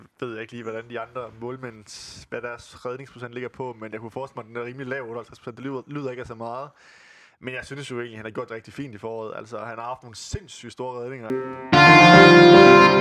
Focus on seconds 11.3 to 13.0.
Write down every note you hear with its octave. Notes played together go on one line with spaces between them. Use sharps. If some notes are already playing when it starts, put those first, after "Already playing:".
Already playing: C3
D3 F4
D#3
F3
G3
G3
C3
C3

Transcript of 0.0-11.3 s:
ved jeg ikke lige, hvordan de andre målmænd, hvad deres redningsprocent ligger på, men jeg kunne forestille mig, at den er rimelig lav, 58 Det lyder, lyder ikke af så meget. Men jeg synes jo egentlig, at han har gjort det rigtig fint i foråret. Altså, han har haft nogle sindssygt store redninger.